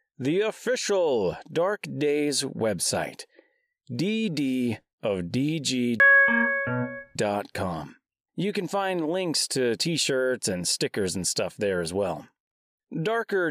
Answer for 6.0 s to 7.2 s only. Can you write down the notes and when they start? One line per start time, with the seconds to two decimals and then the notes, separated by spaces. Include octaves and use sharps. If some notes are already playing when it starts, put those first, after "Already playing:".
Already playing: C#5
6.28 A#3
6.67 B2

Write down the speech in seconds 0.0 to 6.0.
the official Dark Days website, ddofdg.com.